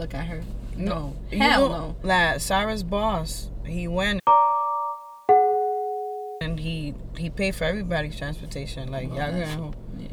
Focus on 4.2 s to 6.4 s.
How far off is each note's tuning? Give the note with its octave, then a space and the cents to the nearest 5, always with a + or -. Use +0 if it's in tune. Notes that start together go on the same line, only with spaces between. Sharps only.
D5 -20 A#5 +0 D6 -5
G#4 +15 F#5 +0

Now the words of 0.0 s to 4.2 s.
look at her. No, You hell know no. That Sarah's boss, he went